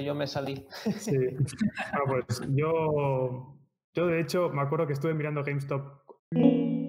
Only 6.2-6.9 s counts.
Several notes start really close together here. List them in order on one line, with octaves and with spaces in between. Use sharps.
E3 B3 A#3 C#4